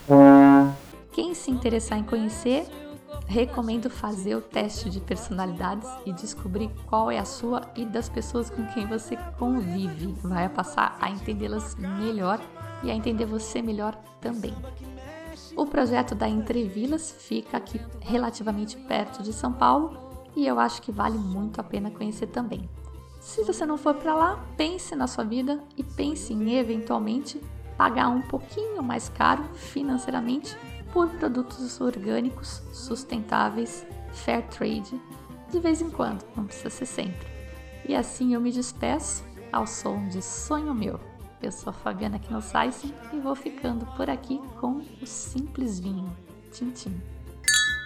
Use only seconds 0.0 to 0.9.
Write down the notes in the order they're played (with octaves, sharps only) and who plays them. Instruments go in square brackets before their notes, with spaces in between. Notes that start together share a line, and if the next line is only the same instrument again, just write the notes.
[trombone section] C#3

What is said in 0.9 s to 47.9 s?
Quem se interessar em conhecer, recomendo fazer o teste de personalidades e descobrir qual é a sua e das pessoas com quem você convive. Vai passar a entendê-las melhor e a entender você melhor também. O projeto da Entrevilas fica aqui relativamente perto de São Paulo e eu acho que vale muito a pena conhecer também. Se você não for para lá, pense na sua vida e pense em eventualmente pagar um pouquinho mais caro financeiramente por produtos orgânicos, sustentáveis, fair trade, de vez em quando, não precisa ser sempre. E assim eu me despeço ao som de Sonho Meu. Eu sou a Fabiana Knossaisen e vou ficando por aqui com o Simples Vinho. Tchim, tchim.